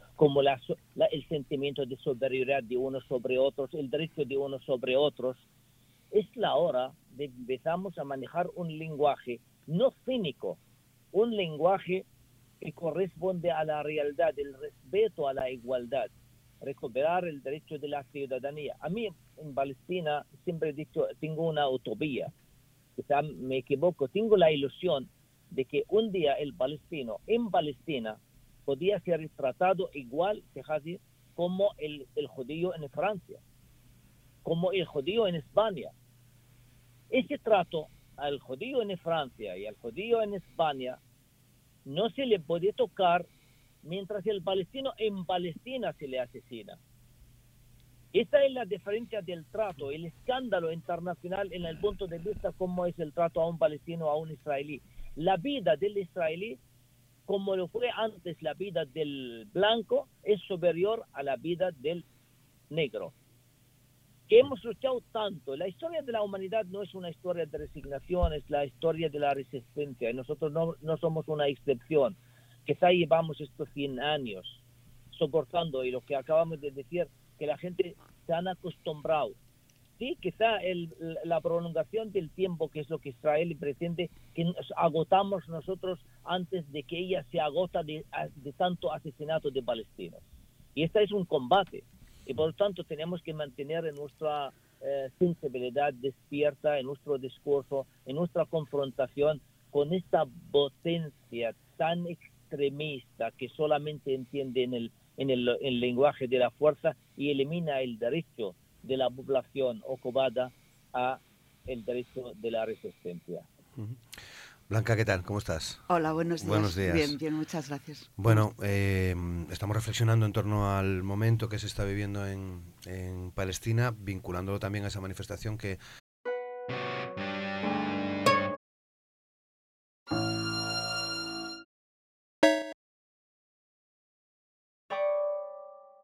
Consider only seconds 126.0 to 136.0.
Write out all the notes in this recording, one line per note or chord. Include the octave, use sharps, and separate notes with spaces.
B4 F#5
C3 F#3 F#4
G2 D4
D2 G#2
C#5
A1 F6
D#4 C#5 E5
C#5 D5 G5 B5 D6 D#6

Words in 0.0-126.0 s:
como la, el sentimiento de superioridad de unos sobre otros, el derecho de unos sobre otros, es la hora de empezamos a manejar un lenguaje no cínico, un lenguaje que corresponde a la realidad, el respeto a la igualdad, recuperar el derecho de la ciudadanía. A mí en Palestina siempre he dicho, tengo una utopía, quizá me equivoco, tengo la ilusión de que un día el palestino en Palestina podía ser tratado igual, fíjate, como el, el judío en Francia, como el judío en España. Ese trato al judío en Francia y al judío en España no se le puede tocar mientras el palestino en Palestina se le asesina. Esta es la diferencia del trato, el escándalo internacional en el punto de vista cómo es el trato a un palestino, a un israelí. La vida del israelí, como lo fue antes la vida del blanco, es superior a la vida del negro. hemos luchado tanto. La historia de la humanidad no es una historia de resignación, es la historia de la resistencia. Y nosotros no, no somos una excepción. Quizá llevamos estos 100 años soportando y lo que acabamos de decir que la gente se han acostumbrado. Sí, quizá el, la prolongación del tiempo, que es lo que Israel pretende, que nos agotamos nosotros antes de que ella se agota de, de tanto asesinato de palestinos. Y este es un combate. Y por lo tanto tenemos que mantener en nuestra eh, sensibilidad despierta, en nuestro discurso, en nuestra confrontación con esta potencia tan extremista que solamente entiende en el en el, lenguaje de la fuerza y elimina el derecho de la población ocupada a el derecho de la resistencia. Blanca, ¿qué tal? ¿Cómo estás? Hola, buenos días. Buenos días. Bien, bien, muchas gracias. Bueno, eh, estamos reflexionando en torno al momento que se está viviendo en, en, Palestina, vinculándolo también a esa manifestación que